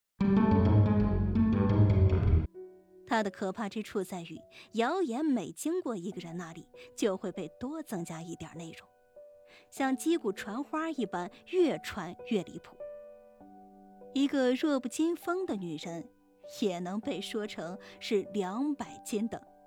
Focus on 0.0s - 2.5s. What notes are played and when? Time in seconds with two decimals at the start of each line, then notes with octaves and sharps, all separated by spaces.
0.21 G3
0.36 A3
0.51 F#2
0.65 G#2
0.86 G#3
1.00 F#1
1.35 A3
1.53 G2
1.69 G#2
1.90 F#2
2.09 D1
2.27 D#2